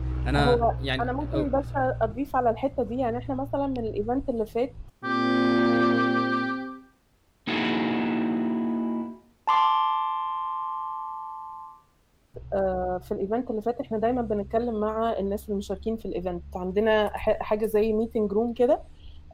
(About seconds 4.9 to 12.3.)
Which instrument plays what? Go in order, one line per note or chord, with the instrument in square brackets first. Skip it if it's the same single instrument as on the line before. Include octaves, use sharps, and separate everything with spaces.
[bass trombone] A#2 [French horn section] C4 [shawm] G4
[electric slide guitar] A#3 D#4 E4 F#4 G#4
[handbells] A5 C6 D6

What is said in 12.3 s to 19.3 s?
آه، في ال event اللي فات إحنا دايما بنتكلم مع الناس المشاركين في ال event عندنا حاجة زي meeting room كده.